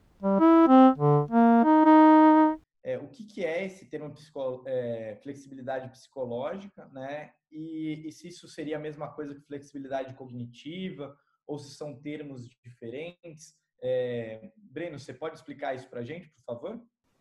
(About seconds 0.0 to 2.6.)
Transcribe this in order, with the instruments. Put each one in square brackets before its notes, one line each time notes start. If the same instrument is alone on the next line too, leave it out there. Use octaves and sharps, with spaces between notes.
[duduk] G3
E4
C4
D3
A#3
D#4
D#4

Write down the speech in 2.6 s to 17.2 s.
é, o que, que é esse termo psico, é, flexibilidade psicológica, né? E, e, se isso seria a mesma coisa que flexibilidade cognitiva, ou se são termos diferentes. É, Breno, você pode explicar isso para a gente, por favor?